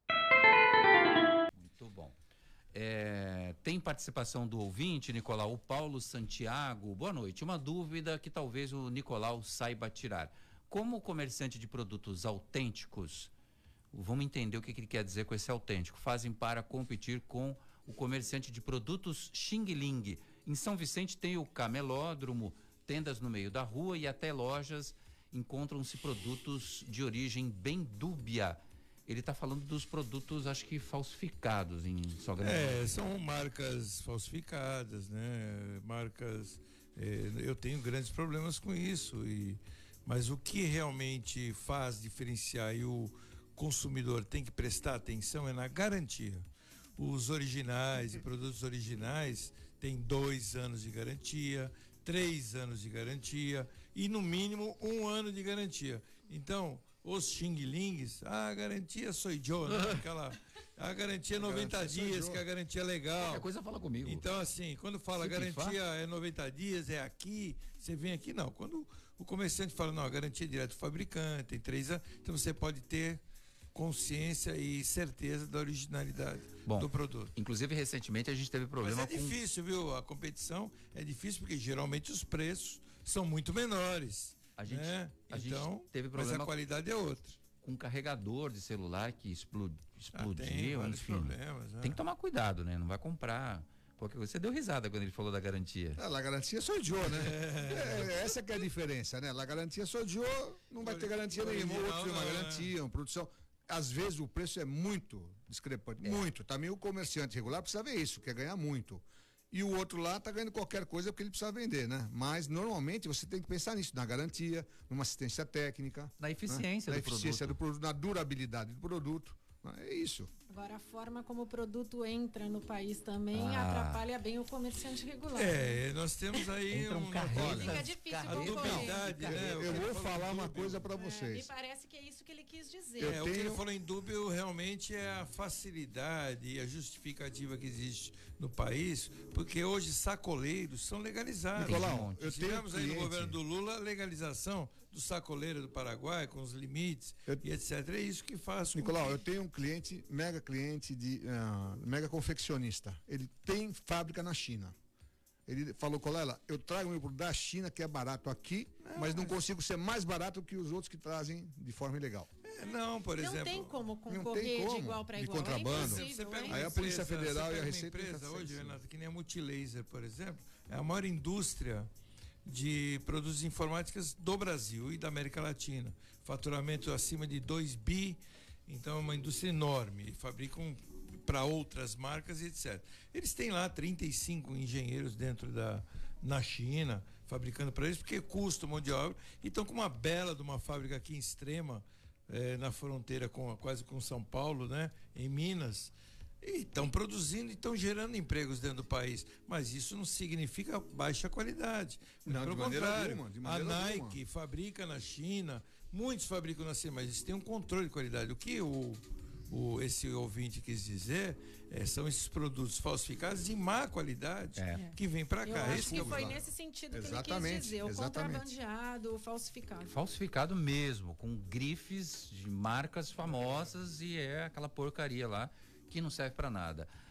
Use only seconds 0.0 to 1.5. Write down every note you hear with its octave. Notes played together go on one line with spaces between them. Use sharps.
E5
C5
A4
B4
A4
G4
F4
E4
E4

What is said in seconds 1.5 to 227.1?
Muito bom. É, tem participação do ouvinte, Nicolau, o Paulo Santiago. Boa noite. Uma dúvida que talvez o Nicolau saiba tirar. Como comerciante de produtos autênticos, vamos entender o que, que ele quer dizer com esse autêntico, fazem para competir com o comerciante de produtos Xing Ling. Em São Vicente tem o camelódromo, tendas no meio da rua e até lojas encontram-se produtos de origem bem dúbia. Ele está falando dos produtos, acho que falsificados em sua grande É, são marcas falsificadas, né? Marcas. é, eu tenho grandes problemas com isso. E, mas o que realmente faz diferenciar e o consumidor tem que prestar atenção é na garantia. Os originais e produtos originais têm dois anos de garantia, três anos de garantia e no mínimo um ano de garantia. Então, os Xing Lings, ah, a garantia sou Joe, né? Aquela, a garantia é 90 garantia dias, que a garantia é legal. Qualquer coisa fala comigo. Então, assim, quando fala Se garantia é 90 dias, é aqui, você vem aqui, não. Quando o comerciante fala, não, a garantia é direto do fabricante, tem três anos, então você pode ter consciência e certeza da originalidade Bom, do produto. Inclusive, recentemente a gente teve Mas problema é com. difícil, viu? A competição é difícil porque geralmente os preços são muito menores. A gente, né? a gente então, teve mas problema a qualidade é outra. com um carregador de celular que explo- explodiu, Ah, tem enfim. problemas, né? Tem que tomar cuidado, né? Não vai comprar qualquer coisa. Você deu risada quando ele falou da garantia. Ah, La garantia sou Joe, né? É, essa que é a diferença, né? La garantia sou Joe, não vai ter garantia nenhuma. Outro tem uma garantia, uma produção. Às vezes o preço é muito discrepante, muito. Também o comerciante regular precisa ver isso, quer ganhar muito. E o outro lá está ganhando qualquer coisa porque ele precisa vender, né? Mas normalmente você tem que pensar nisso, na garantia, numa assistência técnica. Na eficiência né? do na eficiência do produto, na durabilidade do produto. É isso. Agora, a forma como o produto entra no país também Ah. atrapalha bem o comerciante regular. É, nós temos aí Entra um um carreta, Fica difícil a concorrer. dubiedade, né? Eu ele vou falar uma dúbio. coisa para Me vocês. parece que é isso que ele quis dizer. É, o que ele falou em dúvio realmente é a facilidade e a justificativa que existe no país, porque hoje sacoleiros são legalizados. Nicolau, eu tenho Tivemos aí no governo do Lula a legalização do sacoleiro do Paraguai, com os limites e etc. É isso que faz. com Nicolau, que- eu tenho um cliente, mega cliente de ah, mega confeccionista. Ele tem fábrica na China. Ele falou, Colela, eu trago meu produto da China, que é barato aqui, mas não consigo ser mais barato que os outros que trazem de forma ilegal. É, não, por Não exemplo. tem como Não concorrer tem como, de igual para de igual. contrabando. É Você pega é uma Aí a Polícia Federal e a pega uma Receita empresa hoje. Renato, que nem a Multilaser, por exemplo, é a maior indústria de produtos informáticos do Brasil e da América Latina. Faturamento acima de 2 bi, então é uma indústria enorme. Fabricam para outras marcas e etc. Eles têm lá 35 engenheiros dentro da na China, fabricando para eles, porque custo mão de obra, e estão com uma bela de uma fábrica aqui em Extrema, eh, na fronteira com quase com São Paulo, né? Em Minas. E estão produzindo e estão gerando empregos dentro do país. Mas isso não significa baixa qualidade. Não, de pelo maneira contrário. alguma, de a Nike alguma. fabrica na China, muitos fabricam na China, mas eles têm um controle de qualidade. O que o, o, esse ouvinte quis dizer é, são esses produtos falsificados de má qualidade que vêm para Eu cá. acho Esse que é o foi problema. nesse sentido que ele Exatamente, quis dizer, o exatamente. contrabandeado, o falsificado. Falsificado mesmo, com grifes de marcas famosas e é aquela porcaria lá que não serve para nada.